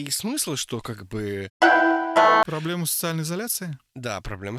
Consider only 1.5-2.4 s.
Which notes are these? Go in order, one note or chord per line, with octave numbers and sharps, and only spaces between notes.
E4 F#5 G5
E3 A3 B3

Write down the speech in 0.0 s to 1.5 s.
и смысл, что как бы...